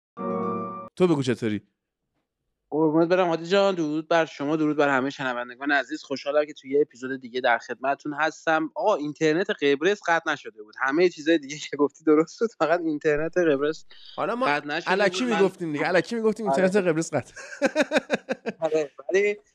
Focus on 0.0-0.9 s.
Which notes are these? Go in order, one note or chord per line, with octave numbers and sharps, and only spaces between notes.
A2 F#3 A#3 D6
C#6
D6